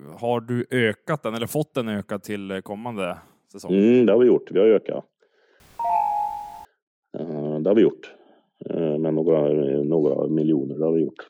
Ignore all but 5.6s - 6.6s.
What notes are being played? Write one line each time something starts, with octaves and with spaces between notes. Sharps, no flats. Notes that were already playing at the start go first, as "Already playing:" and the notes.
A#5
F5
A5
G#5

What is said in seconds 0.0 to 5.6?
Har du ökat den eller fått den ökad till kommande säsong? Mm, det har vi gjort. Vi har ökat.